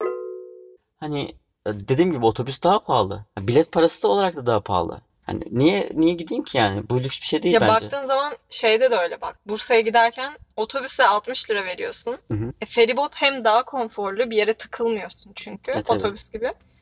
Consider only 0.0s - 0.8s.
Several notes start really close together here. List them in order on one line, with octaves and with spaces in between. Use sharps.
A4 F#4 B4